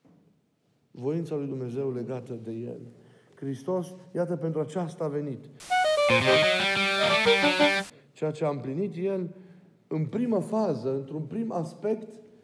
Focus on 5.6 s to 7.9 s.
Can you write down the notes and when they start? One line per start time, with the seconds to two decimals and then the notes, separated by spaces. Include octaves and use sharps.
5.71 F#5
5.84 D#5
5.97 D5
6.10 A#2 C5
6.21 C3
6.27 G4 C5 D#5
6.32 D#3
6.44 F#3
6.60 G3
6.77 G3
7.00 A#3 D#5
7.10 A3 D5
7.27 G3 A#4
7.43 F#3 D4
7.60 G3 D4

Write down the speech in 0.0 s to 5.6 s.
Voința lui Dumnezeu legată de El. Hristos, iată, pentru aceasta a venit.